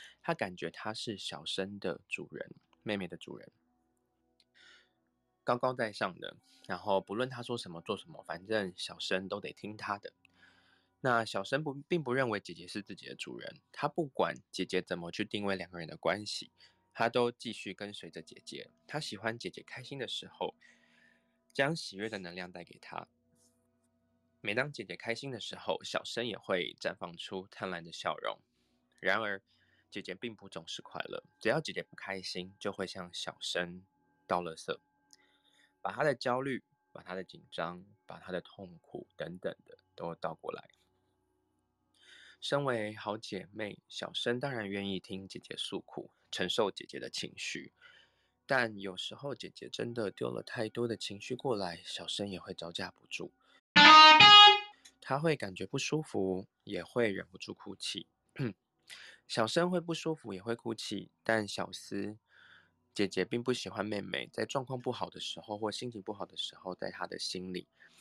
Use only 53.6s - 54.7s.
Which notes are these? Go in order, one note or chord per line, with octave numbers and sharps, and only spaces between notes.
D4
D#4
G#4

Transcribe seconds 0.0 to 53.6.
她感觉她是小生的主人，妹妹的主人，高高在上的。然后不论她说什么做什么，反正小生都得听她的。那小生不并不认为姐姐是自己的主人，她不管姐姐怎么去定位两个人的关系，她都继续跟随着姐姐。她喜欢姐姐开心的时候，将喜悦的能量带给她。每当姐姐开心的时候，小生也会绽放出灿烂的笑容。然而，姐姐并不总是快乐。只要姐姐不开心，就会向小生倒垃圾，把她的焦虑、把她的紧张、把她的痛苦等等的都倒过来。身为好姐妹，小生当然愿意听姐姐诉苦，承受姐姐的情绪。但有时候，姐姐真的丢了太多的情绪过来，小生也会招架不住。